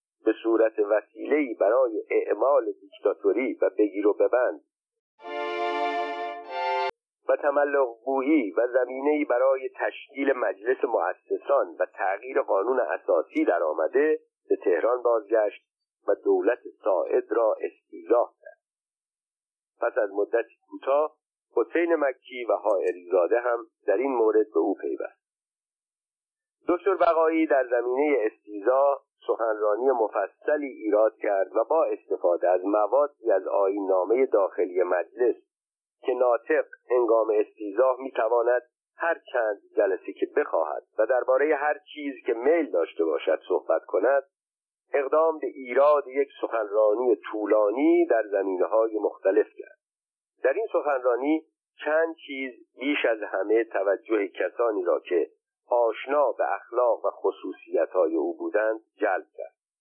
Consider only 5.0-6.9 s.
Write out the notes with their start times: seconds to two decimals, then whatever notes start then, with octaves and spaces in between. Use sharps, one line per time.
5.25 D4 F4 A4 D5 F5
6.50 G4 C5 F5 A5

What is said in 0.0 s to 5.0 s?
به صورت وسیله‌ای برای اعمال دیکتاتوری و بگیر و ببند